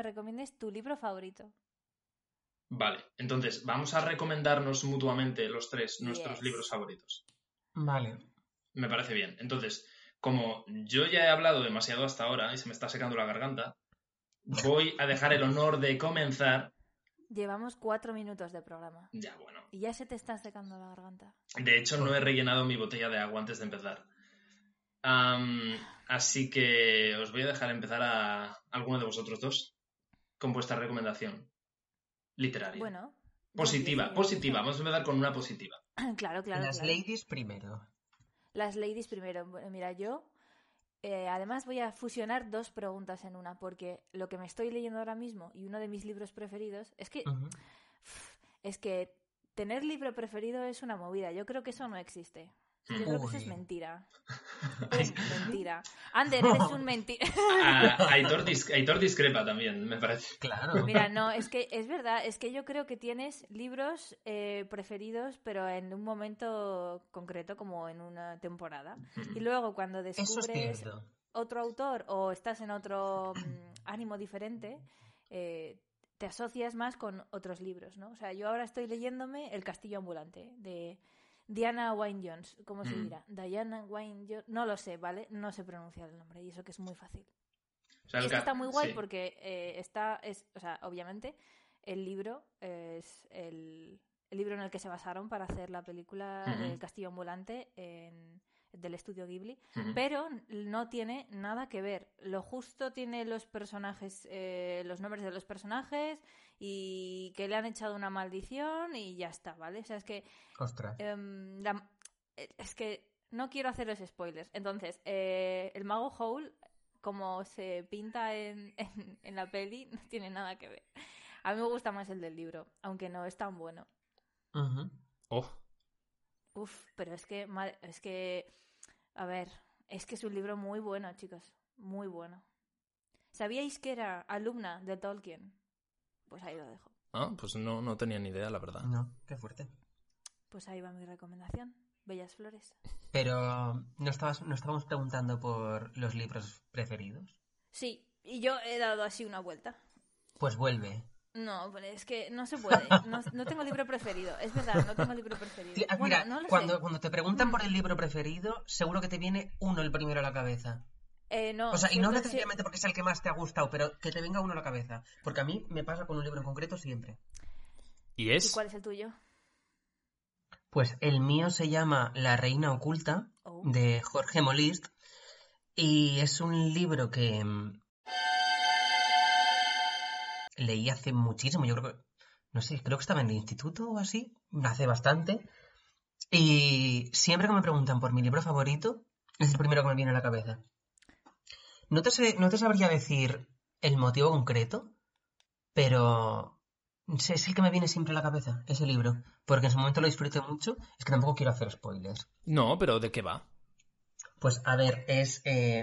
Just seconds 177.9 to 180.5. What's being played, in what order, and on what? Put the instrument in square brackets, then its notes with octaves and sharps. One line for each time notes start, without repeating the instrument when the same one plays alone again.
[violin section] F#5 A5 G6 C7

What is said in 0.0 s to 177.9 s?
recomiendes tu libro favorito. Vale, entonces vamos a recomendarnos mutuamente los tres nuestros Yes. libros favoritos. Vale. Me parece bien. Entonces, como yo ya he hablado demasiado hasta ahora y se me está secando la garganta, voy a dejar el honor de comenzar. Llevamos cuatro minutos de programa. Ya, bueno. Y ya se te está secando la garganta. De hecho, no he rellenado mi botella de agua antes de empezar. Así que os voy a dejar empezar a alguno de vosotros dos con vuestra recomendación literaria. Bueno. positiva, positiva. Vamos a empezar con una positiva. Claro, claro. Las claro. ladies primero. Las ladies primero. Bueno, mira, yo eh, además voy a fusionar dos preguntas en una, porque lo que me estoy leyendo ahora mismo y uno de mis libros preferidos es que es que tener libro preferido es una movida. Yo creo que eso no existe. Yo creo que eso es mentira. Es mentira. Ander, eres un mentira. Ah, Aitor, dis- Aitor discrepa también, me parece. Claro. Mira, no, es que es verdad, es que yo creo que tienes libros eh, preferidos, pero en un momento concreto, como en una temporada. Y luego cuando es descubres otro autor o estás en otro mm, ánimo diferente, eh, te asocias más con otros libros, ¿no? O sea, yo ahora estoy leyéndome El Castillo Ambulante de Diana Wynne Jones. ¿Cómo se Mm. dirá? Diana Wynne Jones. No lo sé, ¿vale? No sé pronunciar el nombre y eso que es muy fácil. O sea, Y esto está muy guay sí. porque eh, está, es, o sea, obviamente, el libro es el, el libro en el que se basaron para hacer la película Ujú. El Castillo Ambulante en- del estudio Ghibli, pero no tiene nada que ver. Lo justo tiene los personajes, eh, los nombres de los personajes y que le han echado una maldición y ya está, ¿vale? O sea, es que Ostras. Em, la- es que no quiero haceros spoilers. Entonces, eh, el mago Howl, como se pinta en, en- en la peli, no tiene nada que ver. A mí me gusta más el del libro, aunque no es tan bueno. Oh, Uf, pero es que, es que, a ver, es que es un libro muy bueno, chicos, muy bueno. ¿Sabíais que era alumna de Tolkien? Pues ahí lo dejo. ah, pues no, no tenía ni idea, la verdad. No, qué fuerte. Pues ahí va mi recomendación. Bellas flores. Pero no estabas, no estábamos preguntando por los libros preferidos. Sí, y yo he dado así una vuelta. Pues vuelve. No, pero es que no se puede. No, no tengo libro preferido. Es verdad, no tengo libro preferido. Ah, Bueno, Mira, no lo cuando, sé. cuando te preguntan por el libro preferido, seguro que te viene uno el primero a la cabeza. Eh, no, O sea, y no necesariamente porque es el que más te ha gustado, pero que te venga uno a la cabeza. Porque a mí me pasa con un libro en concreto siempre. ¿Y ¿Y es? cuál es el tuyo? Pues el mío se llama La Reina Oculta, Oh. de Jorge Molist, y es un libro que mm,